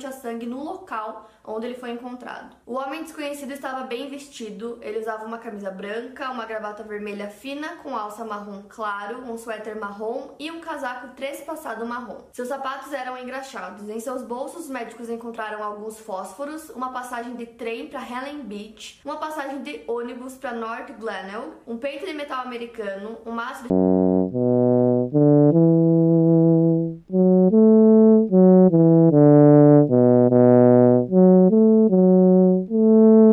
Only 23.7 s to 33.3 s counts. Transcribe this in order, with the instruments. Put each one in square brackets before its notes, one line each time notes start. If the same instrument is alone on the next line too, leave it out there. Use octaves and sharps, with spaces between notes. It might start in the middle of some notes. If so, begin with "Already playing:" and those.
Already playing: [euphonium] F#2
B2
D3
E3
F#3
A3
F#3
E3
D3
B2
B2
F#3
A3
F#3
A3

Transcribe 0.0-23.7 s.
tinha sangue no local onde ele foi encontrado. O homem desconhecido estava bem vestido, ele usava uma camisa branca, uma gravata vermelha fina com alça marrom claro, um suéter marrom e um casaco trespassado marrom. Seus sapatos eram engraxados. Em seus bolsos, os médicos encontraram alguns fósforos, uma passagem de trem para Helen Beach, uma passagem de ônibus para North Glenelg, um peito de metal americano, um maço de